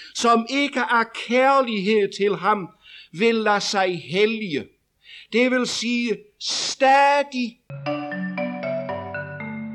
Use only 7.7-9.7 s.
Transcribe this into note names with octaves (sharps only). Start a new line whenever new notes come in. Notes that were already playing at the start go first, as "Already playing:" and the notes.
Already playing: C#3
D4 D5 F#5
F#3
B3 D5 F#5
C#3 C#5 E5
G2 D5 F#5
D3
A3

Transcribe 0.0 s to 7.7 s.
som ikke er kærlighed til ham vil lade sig hellige. Det vil sige stadig